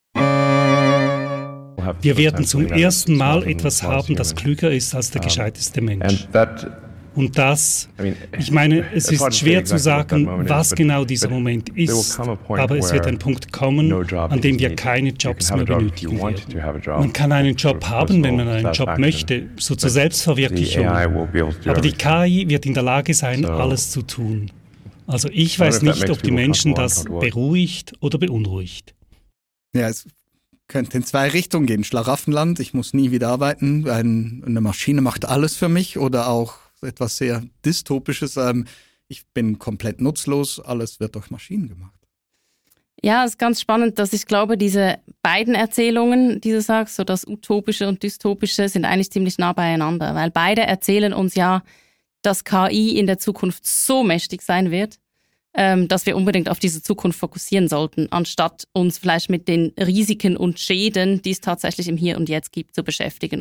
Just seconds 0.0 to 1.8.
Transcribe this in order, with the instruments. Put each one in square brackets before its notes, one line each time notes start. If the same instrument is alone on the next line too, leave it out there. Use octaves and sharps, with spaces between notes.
[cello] C#3 D5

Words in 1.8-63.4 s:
wir werden zum ersten Mal etwas haben, das klüger ist als der gescheiteste Mensch. Und das, ich meine, es ist schwer zu sagen, was genau dieser Moment ist, aber es wird ein Punkt kommen, an dem wir keine Jobs mehr benötigen werden. Man kann einen Job haben, wenn man einen Job möchte, so zur Selbstverwirklichung. Aber die KI wird in der Lage sein, alles zu tun. Also ich weiß nicht, ob die Menschen das beruhigt oder beunruhigt. Ja, es könnte in zwei Richtungen gehen. Schlaraffenland, ich muss nie wieder arbeiten, eine Maschine macht alles für mich oder auch etwas sehr Dystopisches. Ähm, ich bin komplett nutzlos, alles wird durch Maschinen gemacht. Ja, es ist ganz spannend, dass ich glaube, diese beiden Erzählungen, die du sagst, so das Utopische und Dystopische, sind eigentlich ziemlich nah beieinander, weil beide erzählen uns ja, dass KI in der Zukunft so mächtig sein wird, ähm, dass wir unbedingt auf diese Zukunft fokussieren sollten, anstatt uns vielleicht mit den Risiken und Schäden, die es tatsächlich im Hier und Jetzt gibt, zu beschäftigen.